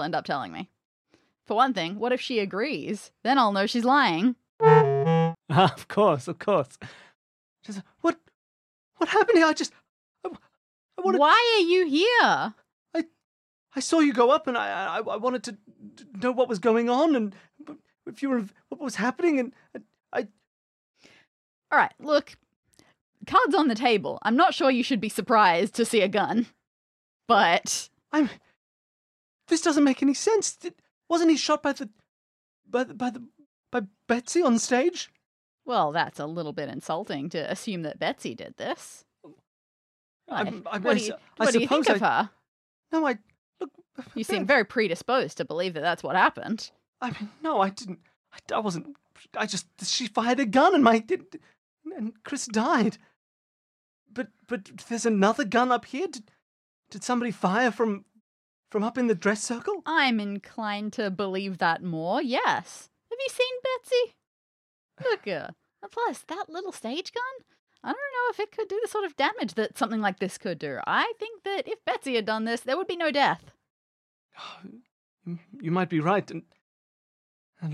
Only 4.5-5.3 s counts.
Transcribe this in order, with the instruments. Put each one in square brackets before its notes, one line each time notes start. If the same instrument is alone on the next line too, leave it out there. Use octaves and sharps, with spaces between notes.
[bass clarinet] D#3 [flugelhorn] A4
[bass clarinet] C#3
E3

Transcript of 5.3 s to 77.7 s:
Of course, of course. Says, what, what happened here? I just, I, I wanted, Why are you here? I saw you go up, and I, I, I wanted to know what was going on, and if you were, what was happening, and I, All right, look, cards on the table. I'm not sure you should be surprised to see a gun, but I'm. This doesn't make any sense. Did- Wasn't he shot by the, by the, by the, by Betsy on stage? well, that's a little bit insulting to assume that Betsy did this. I- Like, I- what I do you, what do you think of her? No, I look. You seem very predisposed to believe that that's what happened. I mean, no, I didn't. I, I wasn't. I just she fired a gun and my and Chris died. But but there's another gun up here. Did, did somebody fire from from up in the dress circle? I'm inclined to believe that more, yes. Have you seen Betsy? Look at her. And Plus, that little stage gun? I don't know if it could do the sort of damage that something like this could do. I think that if Betsy had done this, there would be no death. You- You might be right. And it